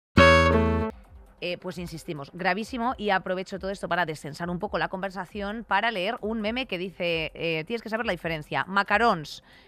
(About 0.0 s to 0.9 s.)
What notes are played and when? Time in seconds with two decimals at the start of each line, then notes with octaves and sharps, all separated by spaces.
0.17 E2 C#5
0.53 A3